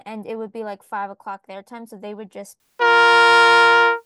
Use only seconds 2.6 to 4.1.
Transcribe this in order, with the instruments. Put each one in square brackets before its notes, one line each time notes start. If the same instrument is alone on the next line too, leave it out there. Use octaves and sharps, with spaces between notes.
[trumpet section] F4 A#4